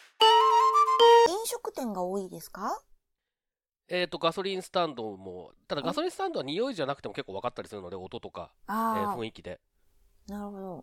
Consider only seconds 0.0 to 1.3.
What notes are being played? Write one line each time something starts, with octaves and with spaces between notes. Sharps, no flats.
A4 A5
A#5
C6
A#5
C6
D6
C6
A#4 A#5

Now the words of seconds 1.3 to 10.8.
飲食店が多いですか？えっと、ガソリンスタンドも、ただガソリンスタンドは匂いじゃなくても結構分かったりするので、音とか、えー雰囲気で。なるほど。